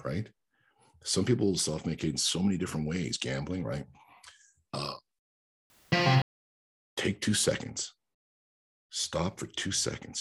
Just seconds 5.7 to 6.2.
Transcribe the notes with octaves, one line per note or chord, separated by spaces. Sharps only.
F3
C3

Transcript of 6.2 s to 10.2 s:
take two seconds. Stop for two seconds.